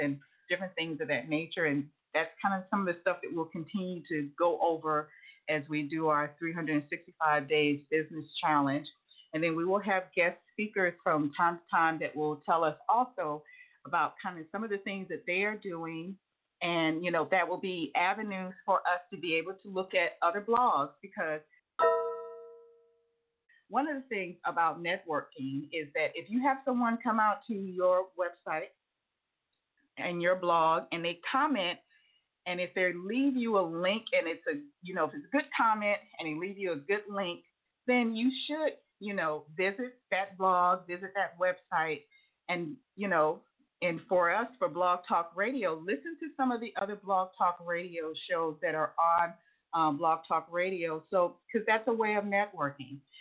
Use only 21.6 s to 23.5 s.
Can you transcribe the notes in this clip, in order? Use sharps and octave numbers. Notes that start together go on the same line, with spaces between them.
A#4 E5 B5 E6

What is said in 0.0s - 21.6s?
and different things of that nature, and that's kind of some of the stuff that we'll continue to go over as we do our 365 days business challenge. And then we will have guest speakers from time to time that will tell us also about kind of some of the things that they are doing. And, you know, that will be avenues for us to be able to look at other blogs because